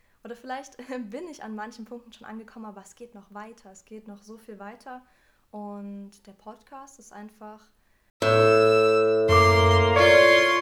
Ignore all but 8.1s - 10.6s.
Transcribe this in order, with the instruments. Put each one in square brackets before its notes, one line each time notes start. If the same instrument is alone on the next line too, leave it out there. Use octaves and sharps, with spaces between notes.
[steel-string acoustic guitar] A2 [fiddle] E6
[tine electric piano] F#2 D6 [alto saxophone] A#3 [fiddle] C6
[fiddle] F4 C6 [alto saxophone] C#5 [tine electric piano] D5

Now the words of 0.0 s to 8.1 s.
Oder vielleicht bin ich an manchen Punkten schon angekommen, aber es geht noch weiter. Es geht noch so viel weiter. Und der Podcast ist einfach